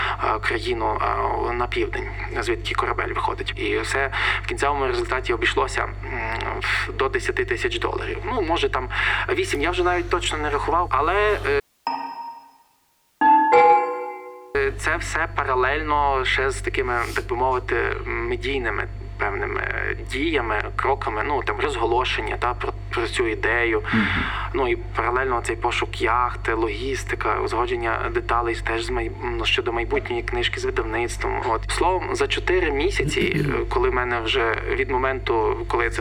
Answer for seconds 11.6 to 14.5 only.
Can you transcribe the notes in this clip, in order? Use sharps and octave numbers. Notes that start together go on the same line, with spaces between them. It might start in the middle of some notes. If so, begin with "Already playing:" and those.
A#5
D#4
F#4 B4 G#5